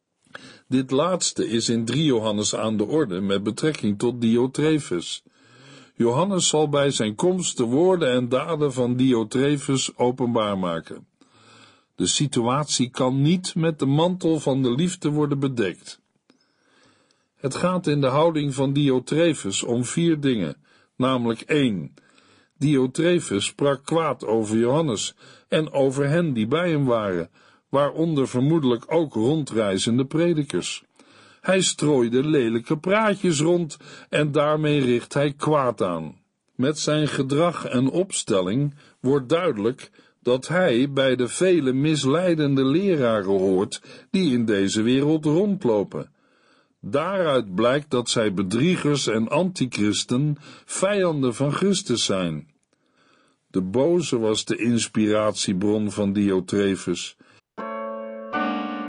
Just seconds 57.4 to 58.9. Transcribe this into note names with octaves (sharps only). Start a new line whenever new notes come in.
A3 C5 C#5
G#3 A#3 C#4 D4 F#5 D6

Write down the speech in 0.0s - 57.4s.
Dit laatste is in 3 Johannes aan de orde met betrekking tot Diotrefus. Johannes zal bij zijn komst de woorden en daden van Diotrefus openbaar maken. De situatie kan niet met de mantel van de liefde worden bedekt. Het gaat in de houding van Diotrefus om vier dingen, namelijk één. Diotrefus sprak kwaad over Johannes en over hen die bij hem waren, waaronder vermoedelijk ook rondreizende predikers. Hij strooide lelijke praatjes rond en daarmee richt hij kwaad aan. Met zijn gedrag en opstelling wordt duidelijk dat hij bij de vele misleidende leraren hoort die in deze wereld rondlopen. Daaruit blijkt dat zij bedriegers en antichristen, vijanden van Christus zijn. De boze was de inspiratiebron van Diotrefus,